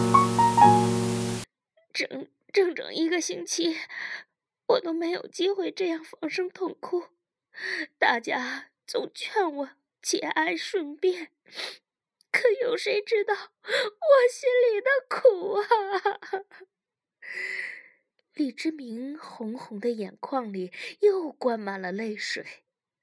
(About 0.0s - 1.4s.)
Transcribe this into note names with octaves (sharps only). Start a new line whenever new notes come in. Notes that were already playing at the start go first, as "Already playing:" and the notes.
Already playing: A#2 F#3
C#6
A#5
A#5
A#2 F#3 G#5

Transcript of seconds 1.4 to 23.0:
整整整一个星期，我都没有机会这样放声痛哭。大家总劝我节哀顺变，可有谁知道我心里的苦啊！李之明红红的眼眶里又灌满了泪水，